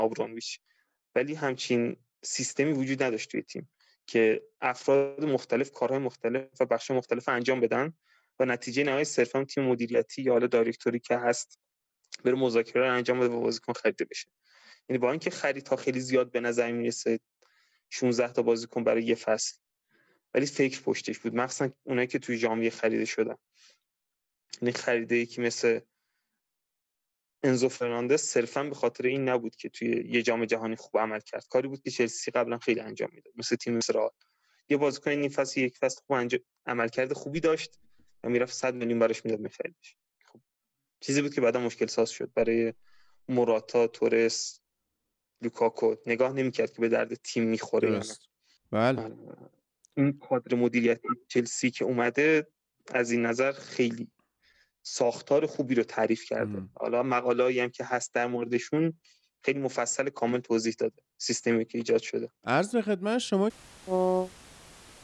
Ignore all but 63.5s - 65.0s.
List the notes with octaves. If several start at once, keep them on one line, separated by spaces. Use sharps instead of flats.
F#3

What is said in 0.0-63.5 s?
آبراموویچ. ولی همچین سیستمی وجود نداشت توی تیم که افراد مختلف کارهای مختلف و بخش مختلف انجام بدن و نتیجه نهایی صرفا تیم مدیریتی یا حالا director ی که هست بره مذاکره انجام بده و بازیکن خریده بشه. یعنی با اینکه خرید خیلی زیاد به نظر می‌رسه 16 تا بازیکن برای یه فصل. ولی فکر پشتش بود. مخصوصا اونایی که توی ژانویه خریده شدن. یعنی خریده یکی مثل انزو فرناندز صرفا به خاطر این نبود که توی یه جام جهانی خوب عمل کرد. کاری بود که چلسی قبلا خیلی انجام می‌داد. مثل تیم مثل یه بازیکن این فصل یک فصل خوب انجام عمل کرده خوبی داشت و می‌رفت 100 میلیون براش می‌داد میخریدش. خب. چیزی بود که بعدا مشکل ساز شد. برای موراتا تورس لوکاکو نگاه نمی‌کرد که به درد تیم می‌خوره یا بله. بله این کادر مدیریتی چلسی که اومده از این نظر خیلی ساختار خوبی رو تعریف کرده. حالا مقاله هم که هست در موردشون خیلی مفصل کامل توضیح داده. سیستمی که ایجاد شده. عرض به خدمت شما